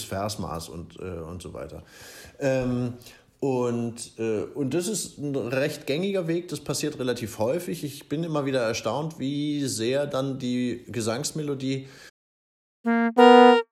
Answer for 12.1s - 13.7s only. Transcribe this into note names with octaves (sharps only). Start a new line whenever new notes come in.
A#3
B3 A#4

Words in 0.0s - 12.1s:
Versmaß und, äh, und so weiter. Ähm, und, äh, und das ist ein recht gängiger Weg, das passiert relativ häufig. Ich bin immer wieder erstaunt, wie sehr dann die Gesangsmelodie